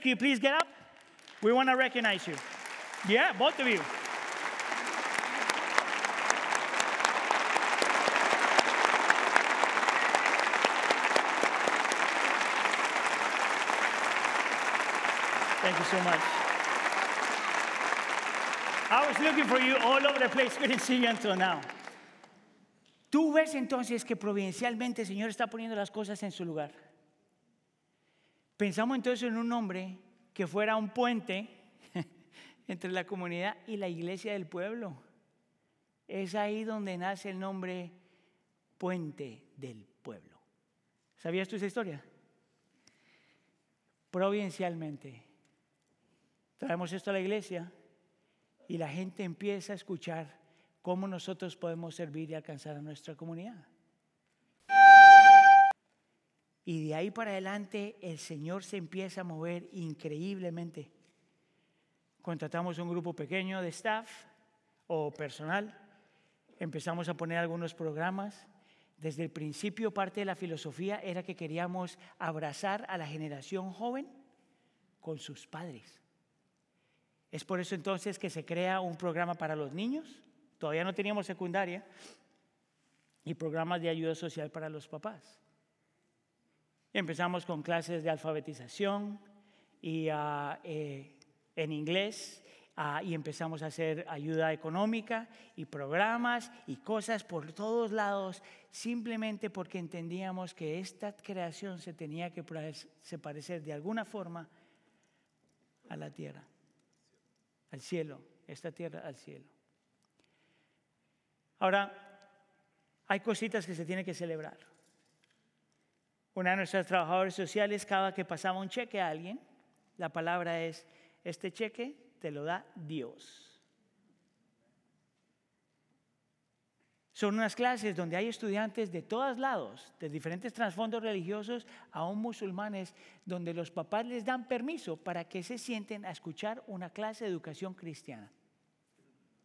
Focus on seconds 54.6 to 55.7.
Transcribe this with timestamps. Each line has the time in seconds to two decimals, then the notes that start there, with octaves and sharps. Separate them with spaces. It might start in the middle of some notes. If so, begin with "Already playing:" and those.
54.74 G5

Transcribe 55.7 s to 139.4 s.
Y de ahí para adelante el Señor se empieza a mover increíblemente. Contratamos un grupo pequeño de staff o personal, empezamos a poner algunos programas. Desde el principio parte de la filosofía era que queríamos abrazar a la generación joven con sus padres. Es por eso entonces que se crea un programa para los niños, todavía no teníamos secundaria, y programas de ayuda social para los papás. Empezamos con clases de alfabetización y, ah, eh, en inglés. Ah, y empezamos a hacer ayuda económica y programas y cosas por todos lados, simplemente porque entendíamos que esta creación se tenía que parecer de alguna forma a la tierra al cielo, esta tierra al cielo. Ahora, hay cositas que se tienen que celebrar. Una de nuestras trabajadoras sociales, cada que pasaba un cheque a alguien, la palabra es, este cheque te lo da Dios. Son unas clases donde hay estudiantes de todos lados, de diferentes trasfondos religiosos, aún musulmanes, donde los papás les dan permiso para que se sienten a escuchar una clase de educación cristiana.